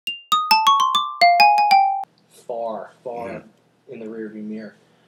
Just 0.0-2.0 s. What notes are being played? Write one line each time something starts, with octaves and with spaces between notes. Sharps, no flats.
F7
D#6
A5
C#6
C6
D6
F5
G#5
G#5
G5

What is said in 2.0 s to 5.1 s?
far far Mm-hmm. in the rearview mirror.